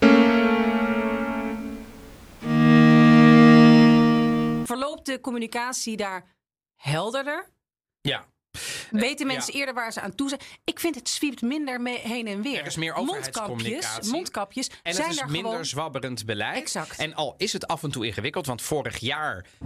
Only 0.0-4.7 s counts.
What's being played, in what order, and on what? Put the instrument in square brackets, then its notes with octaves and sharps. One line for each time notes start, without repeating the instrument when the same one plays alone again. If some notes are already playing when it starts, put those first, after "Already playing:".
[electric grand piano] A3 A#3 C#4
[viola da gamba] D#3 A#3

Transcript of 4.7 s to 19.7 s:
verloopt de communicatie daar helderder? ja. Weten mensen ja. eerder waar ze aan toe zijn? Ik vind het zwiept minder mee, heen en weer. Er is meer mondkapjes, overheidscommunicatie. mondkapjes En zijn het is er minder gewoon... zwabberend beleid. Exact. En al is het af en toe ingewikkeld, want vorig jaar